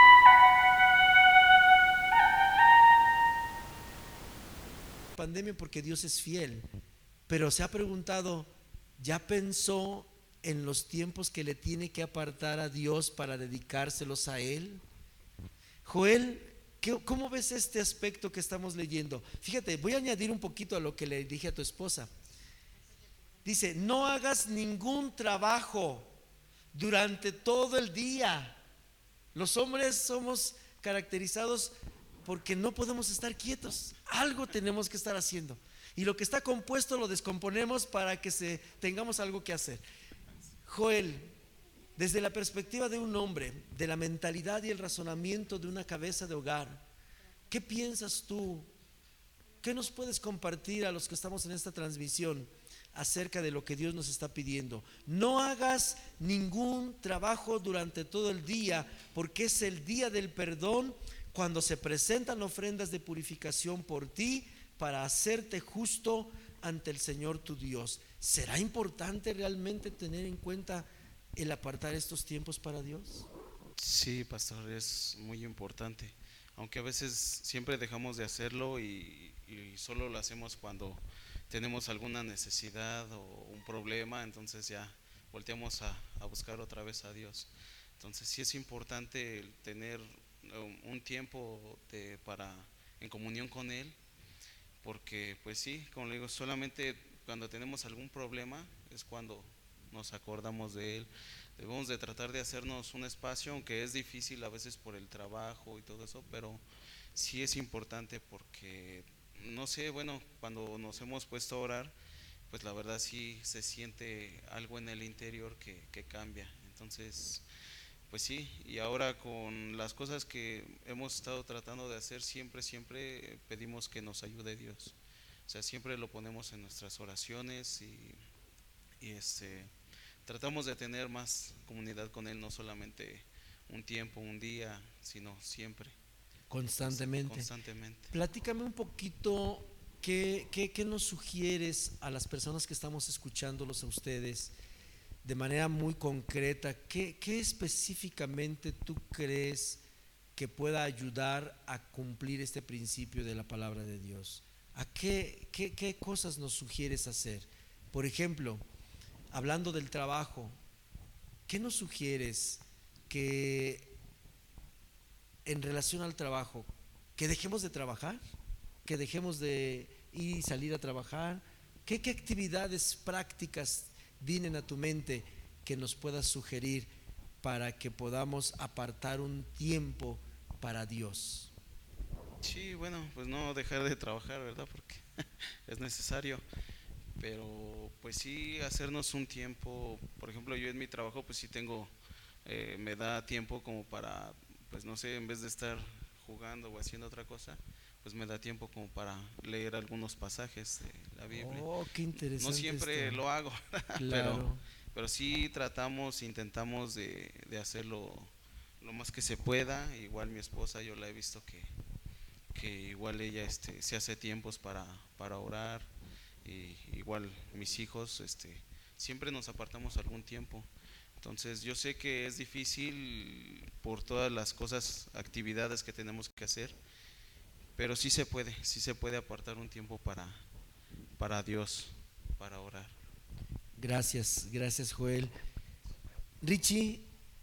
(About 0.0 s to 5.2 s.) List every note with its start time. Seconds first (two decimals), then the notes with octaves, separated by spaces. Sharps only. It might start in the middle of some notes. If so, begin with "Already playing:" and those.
Already playing: B5
0.26 F#5
2.12 A#5
2.19 G5
2.58 A#5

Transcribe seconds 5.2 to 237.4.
pandemia porque Dios es fiel, pero se ha preguntado, ¿ya pensó en los tiempos que le tiene que apartar a Dios para dedicárselos a Él? Joel ¿Cómo ves este aspecto que estamos leyendo? Fíjate, voy a añadir un poquito a lo que le dije a tu esposa. Dice, no hagas ningún trabajo durante todo el día. Los hombres somos caracterizados porque no podemos estar quietos. Algo tenemos que estar haciendo. Y lo que está compuesto lo descomponemos para que se, tengamos algo que hacer. Joel, desde la perspectiva de un hombre, de la mentalidad y el razonamiento de una cabeza de hogar, ¿qué piensas tú? ¿Qué nos puedes compartir a los que estamos en esta transmisión acerca de lo que Dios nos está pidiendo? No hagas ningún trabajo durante todo el día, porque es el día del perdón cuando se presentan ofrendas de purificación por ti para hacerte justo ante el Señor tu Dios. ¿Será importante realmente tener en cuenta el apartar estos tiempos para Dios? Sí, pastor, es muy importante. Aunque a veces siempre dejamos de hacerlo y, solo lo hacemos cuando tenemos alguna necesidad o un problema, entonces ya volteamos a, buscar otra vez a Dios. Entonces sí es importante tener un tiempo de, para en comunión con Él, porque pues sí, como le digo, solamente cuando tenemos algún problema es cuando nos acordamos de Él. Debemos de tratar de hacernos un espacio, aunque es difícil a veces por el trabajo y todo eso, pero sí es importante porque, no sé, bueno, cuando nos hemos puesto a orar, pues la verdad sí se siente algo en el interior que, que cambia. Entonces, pues sí, y ahora con las cosas que hemos estado tratando de hacer, siempre, siempre pedimos que nos ayude Dios. O sea, siempre lo ponemos en nuestras oraciones y, este tratamos de tener más comunidad con Él, no solamente un tiempo, un día, sino siempre. Constantemente. Constantemente. Platícame un poquito qué, qué, nos sugieres a las personas que estamos escuchándolos a ustedes de manera muy concreta. ¿Qué, qué específicamente tú crees que pueda ayudar a cumplir este principio de la palabra de Dios? ¿A qué, qué, qué cosas nos sugieres hacer? Por ejemplo, hablando del trabajo, ¿qué nos sugieres que en relación al trabajo, que dejemos de trabajar, que dejemos de ir y salir a trabajar? ¿Qué, qué actividades prácticas vienen a tu mente que nos puedas sugerir para que podamos apartar un tiempo para Dios? Sí, bueno, pues no dejar de trabajar, ¿verdad? Porque es necesario. Pero pues sí, hacernos un tiempo, por ejemplo, yo en mi trabajo pues sí tengo, eh, me da tiempo como para, pues no sé, en vez de estar jugando o haciendo otra cosa, pues me da tiempo como para leer algunos pasajes de la Biblia. Oh, qué interesante. No siempre lo hago, Claro. pero, pero sí tratamos, intentamos de, de hacerlo lo más que se pueda. Igual mi esposa, yo la he visto que, que igual ella este, se hace tiempos para, para orar. Y igual mis hijos, este, siempre nos apartamos algún tiempo. Entonces yo sé que es difícil por todas las cosas, actividades que tenemos que hacer, pero sí se puede, sí se puede apartar un tiempo para, para Dios, para orar. Gracias, gracias Joel. Richie,